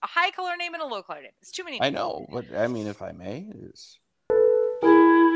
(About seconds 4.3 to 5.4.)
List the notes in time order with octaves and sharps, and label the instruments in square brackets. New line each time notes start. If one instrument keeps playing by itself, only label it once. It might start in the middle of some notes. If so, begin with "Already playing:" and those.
Already playing: [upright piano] A4 B4
[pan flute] E4 [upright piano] G#4 A#4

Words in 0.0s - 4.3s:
A high color name and a low color name. It's too many I know, but I mean, if I may, is